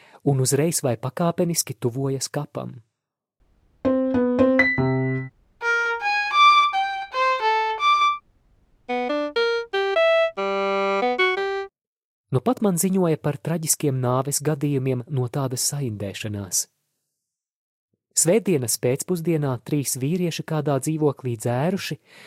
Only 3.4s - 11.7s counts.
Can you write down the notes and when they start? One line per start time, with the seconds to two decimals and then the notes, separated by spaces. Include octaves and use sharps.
3.85 C4
4.14 B3
4.39 C4
4.59 B6
4.78 C3
5.62 A#4
6.01 G#5
6.32 D6
6.74 G5
7.13 C5
7.42 A4
7.80 D6
8.89 B3
9.09 D4
9.36 A#4
9.73 G4
9.96 E5
10.38 G3
11.02 B3
11.19 F#4
11.37 G4